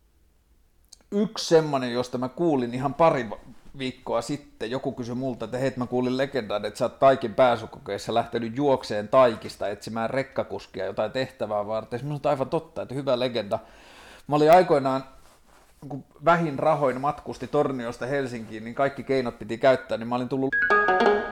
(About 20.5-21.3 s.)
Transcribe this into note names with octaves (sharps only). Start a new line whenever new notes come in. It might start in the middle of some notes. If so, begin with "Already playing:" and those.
G#6
F#6
G#3 D#6 G#6
F#3
A#3
G#3